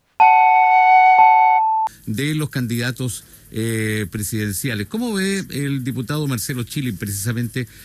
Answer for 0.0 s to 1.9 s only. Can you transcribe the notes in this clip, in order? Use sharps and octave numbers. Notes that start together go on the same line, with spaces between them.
F#5 A5
A5